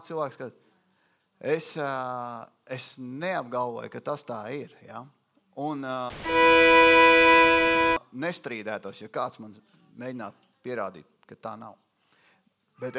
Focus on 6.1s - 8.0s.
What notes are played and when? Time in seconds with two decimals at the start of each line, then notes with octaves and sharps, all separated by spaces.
6.30 E4 B4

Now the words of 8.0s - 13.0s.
nestrīdētos, ja kāds man mēģinātu pierādīt, ka tā nav. Bet